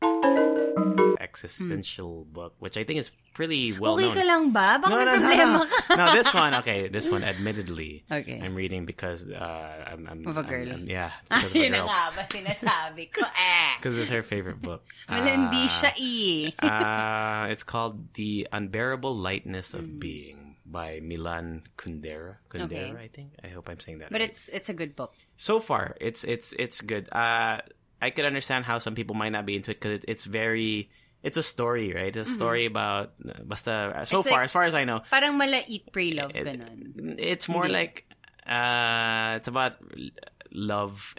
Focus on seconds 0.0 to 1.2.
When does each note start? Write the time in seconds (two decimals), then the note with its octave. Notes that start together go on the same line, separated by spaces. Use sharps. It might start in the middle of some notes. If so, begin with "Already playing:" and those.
0.02 E4 A4 F5 A5 A#5 C6
0.23 C#4 C5 C#5 G#5 A5 B5
0.36 D#4 A#4 D#5
0.56 A#4 D5
0.77 F#3 G3 D#4
0.98 F#4 G#4 A#4 B5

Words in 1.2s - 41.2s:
existential book, which I think is pretty well okay known. ka lang ba? Baka No, may no, no, problema no. no, this one, okay, this one, admittedly, Okay. I'm reading because uh, I'm, I'm Of a I'm- girl. I'm- yeah, because of a girl. nga ba sinasabi ko? Eh. Because it's her favorite book. Malandi siya eh. uh, it's called The Unbearable Lightness of Mm. Being by Milan Kundera. Kundera, Okay. I think. I hope I'm saying that. But right. it's it's a good book. so far it's it's it's good uh i could understand how some people might not be into it because it, it's very it's a story right it's a story about basta so Mm-hmm. It's far like- as far as i know Parang mala eat, pray, love, it- ganun. it's more Hindi. like uh it's about love